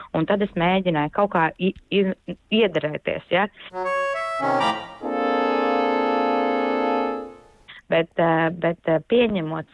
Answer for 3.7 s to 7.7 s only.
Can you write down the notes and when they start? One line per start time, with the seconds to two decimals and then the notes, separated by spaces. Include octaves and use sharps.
3.72 F#3
3.85 C#5
4.14 E5
4.41 C3 D#3 C#4
4.60 A2 F3 G5 A#5 B5 D6
5.03 A#3 C4 D4 F4 G#4 A4